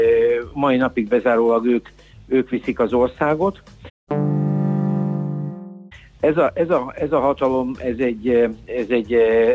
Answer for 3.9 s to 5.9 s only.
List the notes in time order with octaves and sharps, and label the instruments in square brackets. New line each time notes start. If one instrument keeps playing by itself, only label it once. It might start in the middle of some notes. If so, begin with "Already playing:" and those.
[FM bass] D3 [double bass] F3 G3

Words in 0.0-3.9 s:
mai napig bezárólag ők, ők viszik az országot.